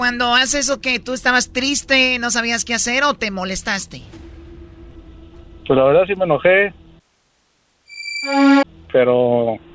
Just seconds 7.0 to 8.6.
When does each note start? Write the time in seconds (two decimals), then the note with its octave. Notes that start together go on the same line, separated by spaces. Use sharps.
7.86 D7
8.22 C#4